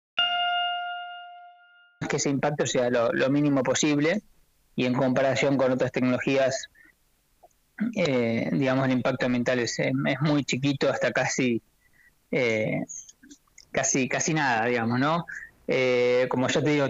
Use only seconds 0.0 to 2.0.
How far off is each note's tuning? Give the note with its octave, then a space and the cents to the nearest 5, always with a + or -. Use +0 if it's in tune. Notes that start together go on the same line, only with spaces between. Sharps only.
F5 +20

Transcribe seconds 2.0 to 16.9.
es que ese impacto sea lo, mínimo posible y en comparación con otras tecnologías, eh, digamos, el impacto ambiental es muy chiquito, hasta casi, casi, casi nada, digamos, ¿no? Eh, como ya te digo,